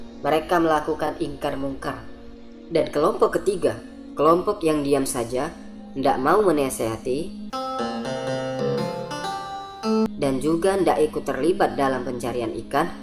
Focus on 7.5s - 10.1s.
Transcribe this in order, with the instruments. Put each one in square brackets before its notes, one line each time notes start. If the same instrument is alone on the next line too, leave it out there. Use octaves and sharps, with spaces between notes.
[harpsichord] C4
A#2
C3
C3
C#2
F3
D4
G4
A3